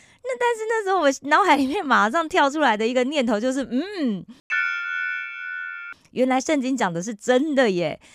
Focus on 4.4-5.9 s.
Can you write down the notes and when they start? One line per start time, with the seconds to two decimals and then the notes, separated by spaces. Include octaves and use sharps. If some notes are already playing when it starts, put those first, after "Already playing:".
4.50 F6 F#6 A6 C#7 D7 E7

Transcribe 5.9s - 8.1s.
原来圣经讲的是真的耶，